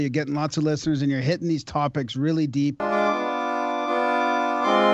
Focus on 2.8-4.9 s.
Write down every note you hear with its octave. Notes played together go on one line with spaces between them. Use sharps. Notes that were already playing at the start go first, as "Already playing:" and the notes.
Already playing: G#3 D4 F4
D6
B3 D4 F4
B3 D4 F4
G#3 C4 F4 C6